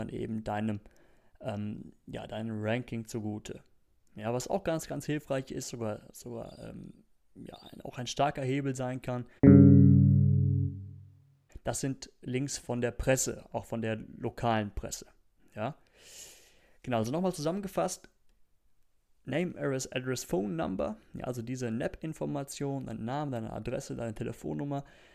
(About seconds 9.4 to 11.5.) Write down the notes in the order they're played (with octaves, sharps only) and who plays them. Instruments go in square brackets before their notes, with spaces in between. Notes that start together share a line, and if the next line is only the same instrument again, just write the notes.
[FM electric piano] G2 C#3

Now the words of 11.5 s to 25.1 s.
das sind Links von der Presse, auch von der lokalen Presse. Ja, genau, also nochmal zusammengefasst, Name, Address, Address, Phone Number, ja, also diese NAP-Information, dein Name, deine Adresse, deine Telefonnummer,